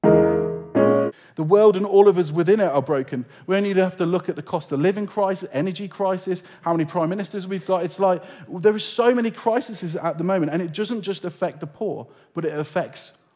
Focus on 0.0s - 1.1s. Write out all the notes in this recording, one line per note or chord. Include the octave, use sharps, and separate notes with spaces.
E2 C#3 G#3 D#4 A#4
A#2 G#3 C#4